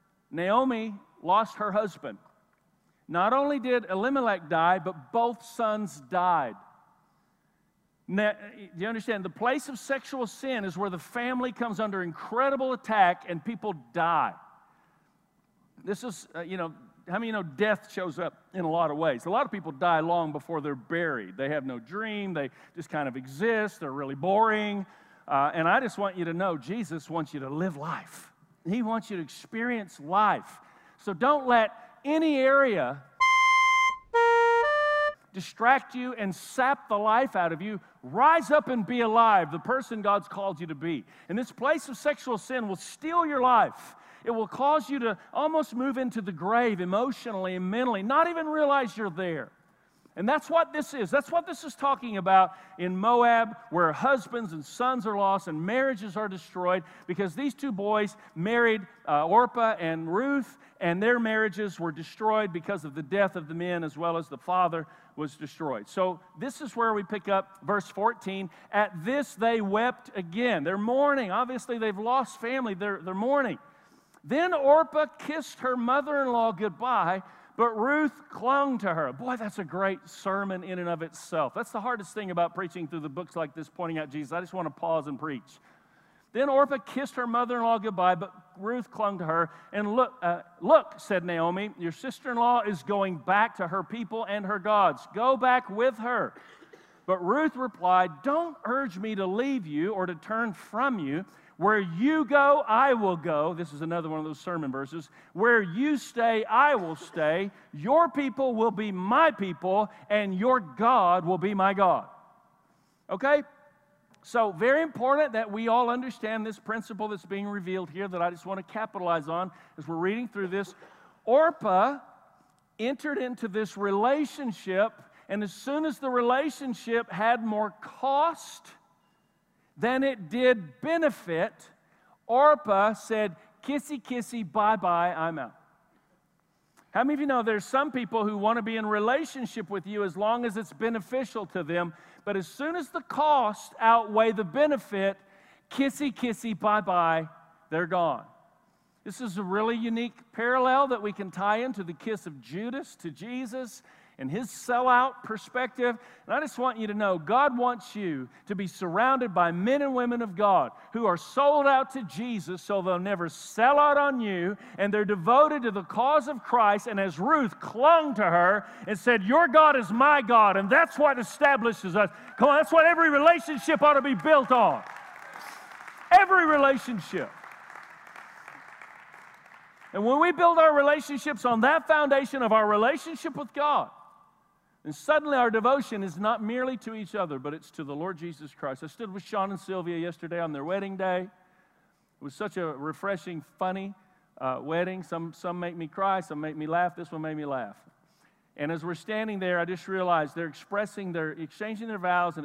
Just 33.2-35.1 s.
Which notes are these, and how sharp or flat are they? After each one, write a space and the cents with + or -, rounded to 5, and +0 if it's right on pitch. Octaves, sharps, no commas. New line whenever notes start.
C6 +0
A#4 +5
D5 +20